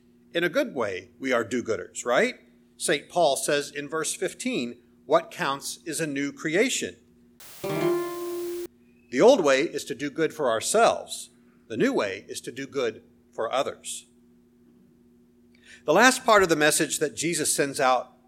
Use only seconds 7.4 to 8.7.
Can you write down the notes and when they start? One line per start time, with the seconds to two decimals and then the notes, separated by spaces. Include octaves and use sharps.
7.64 G3
7.69 D#3
7.75 E3
7.81 F4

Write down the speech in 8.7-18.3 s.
The old way is to do good for ourselves. The new way is to do good for others. The last part of the message that Jesus sends out